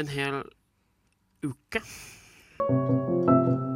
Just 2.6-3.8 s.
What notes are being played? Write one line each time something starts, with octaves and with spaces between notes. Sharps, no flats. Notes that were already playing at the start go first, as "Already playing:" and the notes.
Already playing: C#5 C#6
C3
C3
F3
C3 E5 E6
C3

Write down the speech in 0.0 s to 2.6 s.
en hel uke.